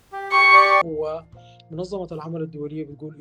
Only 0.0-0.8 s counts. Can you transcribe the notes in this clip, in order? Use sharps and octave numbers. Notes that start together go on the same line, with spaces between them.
G4
G4 C#6
D5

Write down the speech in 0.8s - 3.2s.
ومنظمة العمل الدولية بتقول